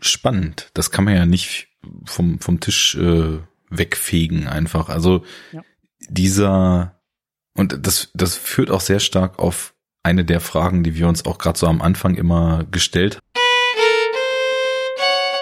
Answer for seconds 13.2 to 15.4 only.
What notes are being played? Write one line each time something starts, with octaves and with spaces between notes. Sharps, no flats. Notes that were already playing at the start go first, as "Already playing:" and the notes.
B4
A4 A#4
C5
C#5 F#5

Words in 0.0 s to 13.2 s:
spannend. Das kann man ja nicht vom, vom Tisch äh, wegfegen einfach. Also ja. dieser, und das, das führt auch sehr stark auf eine der Fragen, die wir uns auch gerade so am Anfang immer gestellt